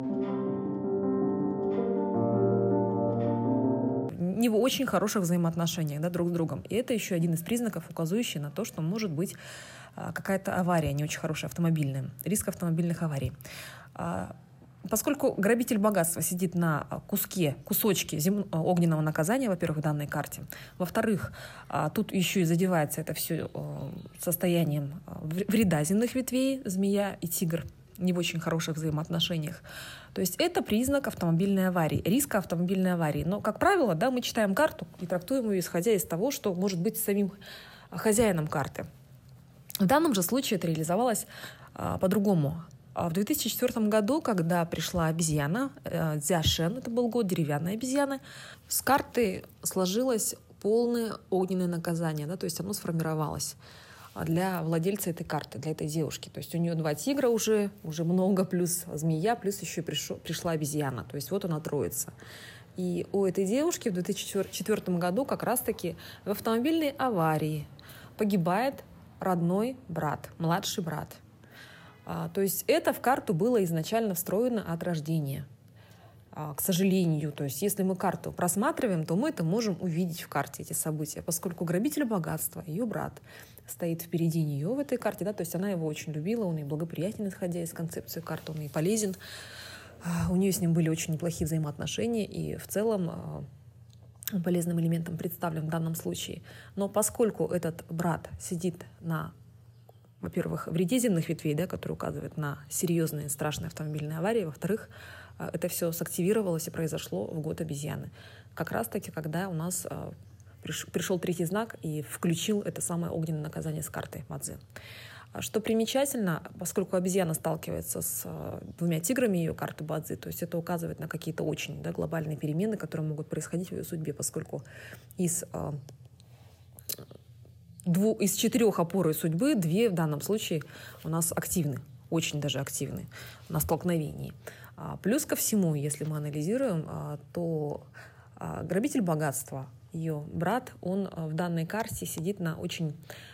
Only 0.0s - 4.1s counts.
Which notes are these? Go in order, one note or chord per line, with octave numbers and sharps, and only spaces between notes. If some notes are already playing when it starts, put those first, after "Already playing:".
Already playing: C3
G3
C4
D3
D3
G3
C4
D3
D3
G3
A#3
D4
A#2
G3
A#3
D4
A#2
A#3
D4
C3
C3
A#3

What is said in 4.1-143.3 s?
не в очень хороших взаимоотношениях да, друг с другом. И это еще один из признаков, указывающий на то, что может быть а, какая-то авария не очень хорошая автомобильная, риск автомобильных аварий. А, Поскольку грабитель богатства сидит на куске, кусочке зем... Огненного наказания, во-первых, в данной карте. Во-вторых, тут еще и задевается это все состоянием вреда земных ветвей, змея и тигр не в очень хороших взаимоотношениях. То есть это признак автомобильной аварии, риска автомобильной аварии. Но, как правило, да, мы читаем карту и трактуем ее, исходя из того, что может быть самим хозяином карты. В данном же случае это реализовалось а, по-другому. А в 2004 году, когда пришла обезьяна, э, Дзяшен, это был год деревянной обезьяны, с карты сложилось полное огненное наказание, да, то есть оно сформировалось для владельца этой карты, для этой девушки. То есть у нее два тигра уже, уже много, плюс змея, плюс еще пришел, пришла обезьяна. То есть вот она троица. И у этой девушки в 2004 году как раз-таки в автомобильной аварии погибает родной брат, младший брат– а, то есть это в карту было изначально встроено от рождения. А, к сожалению, то есть если мы карту просматриваем, то мы это можем увидеть в карте, эти события, поскольку грабитель богатства, ее брат, стоит впереди нее в этой карте, да, то есть она его очень любила, он ей благоприятен, исходя из концепции карты, он ей полезен. А, у нее с ним были очень неплохие взаимоотношения, и в целом полезным элементом представлен в данном случае. Но поскольку этот брат сидит на во-первых, вреде земных ветвей, да, который указывает на серьезные страшные автомобильные аварии. Во-вторых, э, это все сактивировалось и произошло в год обезьяны. Как раз-таки, когда у нас э, пришел третий знак и включил это самое огненное наказание с карты Мадзе. А что примечательно, поскольку обезьяна сталкивается с э, двумя тиграми ее карты Бадзи, то есть это указывает на какие-то очень да, глобальные перемены, которые могут происходить в ее судьбе, поскольку из дву, из четырех опор судьбы две в данном случае у нас активны, очень даже активны на столкновении. А, плюс ко всему, если мы анализируем, а, то а, грабитель богатства, ее брат, он в данной карте сидит на очень